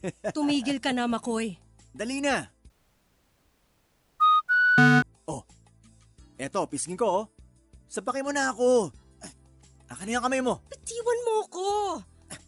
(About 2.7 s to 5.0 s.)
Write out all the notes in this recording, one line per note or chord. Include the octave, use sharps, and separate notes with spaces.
D#6
F#6
D3 B3